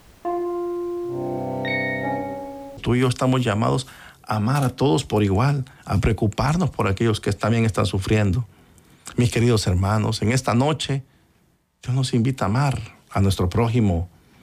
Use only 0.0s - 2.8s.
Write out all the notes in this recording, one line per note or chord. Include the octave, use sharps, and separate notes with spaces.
F4
G2 C3
A#6 C#7
C#4